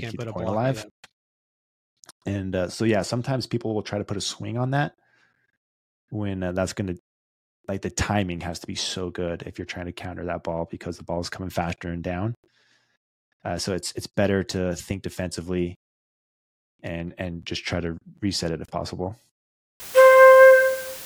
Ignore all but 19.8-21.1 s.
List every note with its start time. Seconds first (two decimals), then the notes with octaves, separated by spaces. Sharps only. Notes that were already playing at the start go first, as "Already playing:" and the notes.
19.95 C5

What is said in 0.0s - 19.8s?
keep the point alive. And uh, so, yeah, sometimes people will try to put a swing on that when uh, that's going to, like, the timing has to be so good if you're trying to counter that ball because the ball is coming faster and down. Uh, so it's it's better to think defensively and and just try to reset it if possible.